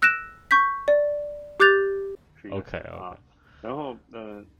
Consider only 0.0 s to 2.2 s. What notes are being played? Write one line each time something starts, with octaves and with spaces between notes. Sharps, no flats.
E6 F#6 A#6 D7 E7
C#6 G6 B6
D5
G4 D6 F#6 G6 A6 F7